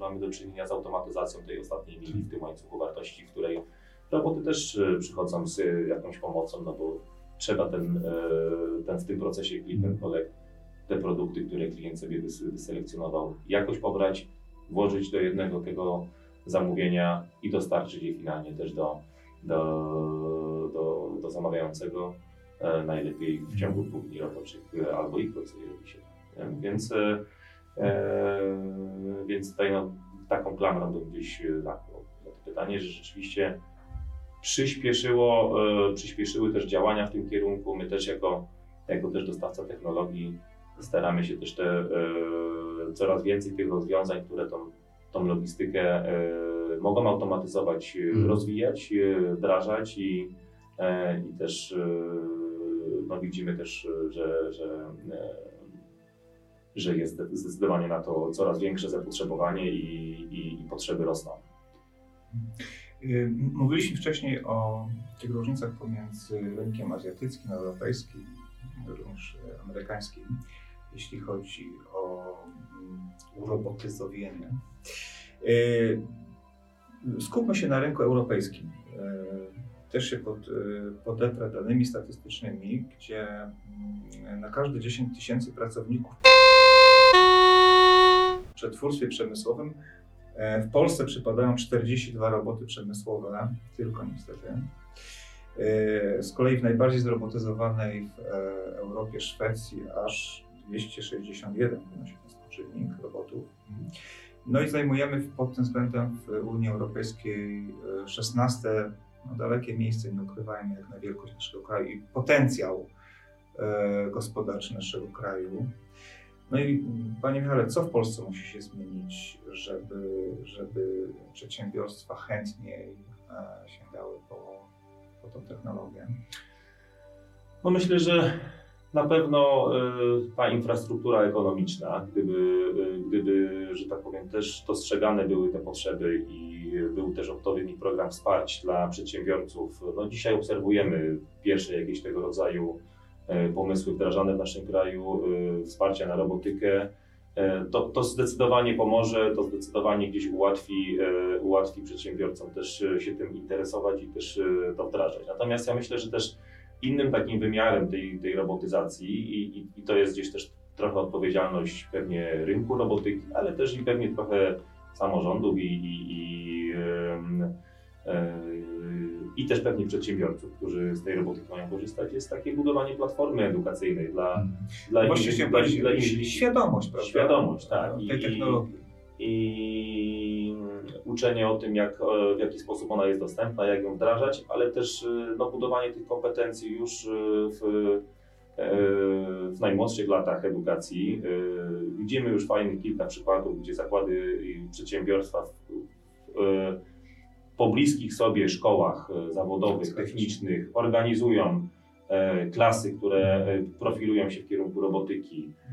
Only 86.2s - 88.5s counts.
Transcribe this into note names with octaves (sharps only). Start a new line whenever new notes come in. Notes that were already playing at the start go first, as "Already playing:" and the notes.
C5
F#4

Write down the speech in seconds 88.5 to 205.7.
przetwórstwie przemysłowym E, W Polsce przypadają 42 roboty przemysłowe, tylko niestety. E, Z kolei w najbardziej zrobotyzowanej w e, Europie Szwecji aż 261 wynosi ten współczynnik robotów. No i zajmujemy pod tym względem w Unii Europejskiej e, 16 no, dalekie miejsce, nie ukrywajmy, jak na wielkość naszego kraju i potencjał e, gospodarczy naszego kraju. No i Panie Michale, co w Polsce musi się zmienić, żeby, żeby przedsiębiorstwa chętniej e, sięgały po, po tą technologię? No myślę, że na pewno y, ta infrastruktura ekonomiczna, gdyby, y, gdyby, że tak powiem, też dostrzegane były te potrzeby i był też odpowiedni program wsparć dla przedsiębiorców. No dzisiaj obserwujemy pierwsze jakieś tego rodzaju y, pomysły wdrażane w naszym kraju, wsparcia na robotykę. To, to zdecydowanie pomoże, to zdecydowanie gdzieś ułatwi, ułatwi przedsiębiorcom też się tym interesować i też to wdrażać. Natomiast ja myślę, że też innym takim wymiarem tej, tej robotyzacji i, i, i to jest gdzieś też trochę odpowiedzialność pewnie rynku robotyki, ale też i pewnie trochę samorządów i, i, i, e, i też pewnie przedsiębiorców, którzy z tej robotyki mają korzystać, jest takie budowanie platformy edukacyjnej dla, dla Właśnie innych- dla, dla innych- świadomość, prawda? Świadomość, tak. Tej technologii. i uczenie o tym, jak, e, w jaki sposób ona jest dostępna, jak ją wdrażać, ale też e, no, budowanie tych kompetencji już e, w, w najmłodszych latach edukacji. Widzimy już fajnych kilka przykładów, gdzie zakłady i przedsiębiorstwa po bliskich sobie szkołach zawodowych, technicznych organizują klasy, które e, profilują się w kierunku robotyki.